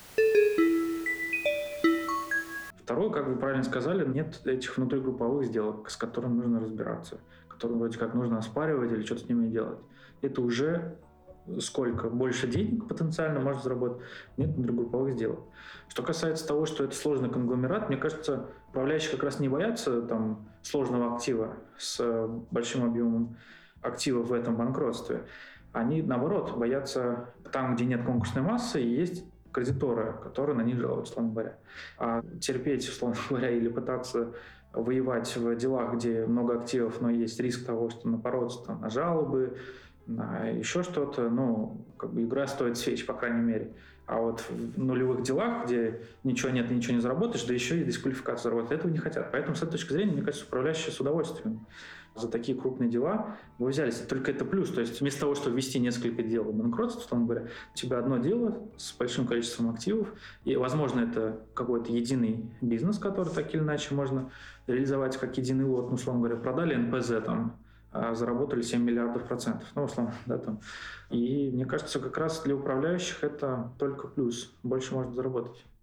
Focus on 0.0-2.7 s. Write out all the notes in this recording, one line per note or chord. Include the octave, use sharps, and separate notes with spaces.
A4
G#4
E4
B6
D#7
D5
E4
C#6
G#6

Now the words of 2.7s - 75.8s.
Второе, как вы правильно сказали, нет этих внутригрупповых сделок, с которыми нужно разбираться, которые вроде как нужно оспаривать или что-то с ними делать. Это уже сколько больше денег потенциально может заработать, нет внутригрупповых сделок. Что касается того, что это сложный конгломерат, мне кажется, управляющие как раз не боятся там, сложного актива с большим объемом активов в этом банкротстве. Они, наоборот, боятся там, где нет конкурсной массы, есть кредиторы, которые на них жалуются, условно говоря. А терпеть, условно говоря, или пытаться воевать в делах, где много активов, но есть риск того, что напороться там, на жалобы, еще что-то, ну, как бы игра стоит свеч, по крайней мере. А вот в нулевых делах, где ничего нет, ничего не заработаешь, да еще и дисквалификацию заработать, этого не хотят. Поэтому с этой точки зрения, мне кажется, управляющие с удовольствием за такие крупные дела вы взялись. Только это плюс. То есть вместо того, чтобы вести несколько дел банкротства, условно говоря, у тебя одно дело с большим количеством активов, и, возможно, это какой-то единый бизнес, который так или иначе можно реализовать как единый лот, ну, условно говоря, продали НПЗ там, заработали 7 миллиардов процентов, ну, условно, да, там. И мне кажется, как раз для управляющих это только плюс, больше можно заработать.